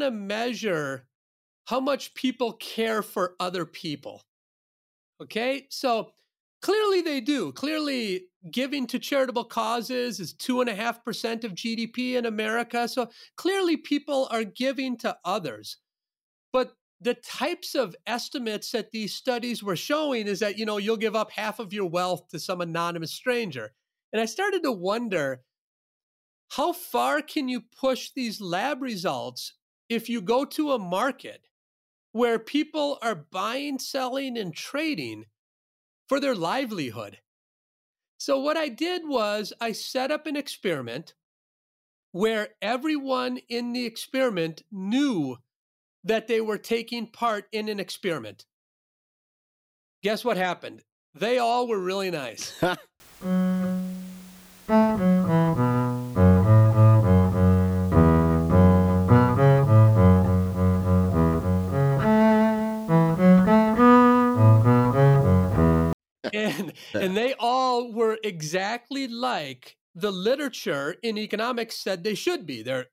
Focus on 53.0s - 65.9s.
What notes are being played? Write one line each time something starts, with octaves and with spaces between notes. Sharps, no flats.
F#3
A3
F#3
E3
B2
F#2
A2
A2
F#2
F#2
E2
F#2
B2
C#3
A2
F#2
F#2
F#2
F#2
E2
F#2
C#3
A3
E3
F#3
A3
B3
A2
B2
C#3
F#2
E2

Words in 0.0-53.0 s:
to measure how much people care for other people. Okay. So clearly they do. Clearly, giving to charitable causes is 2.5% of GDP in America. So clearly, people are giving to others. But the types of estimates that these studies were showing is that, you know, you'll give up half of your wealth to some anonymous stranger. And I started to wonder how far can you push these lab results if you go to a market where people are buying, selling, and trading for their livelihood? So, what I did was I set up an experiment where everyone in the experiment knew that they were taking part in an experiment. Guess what happened? They all were really nice.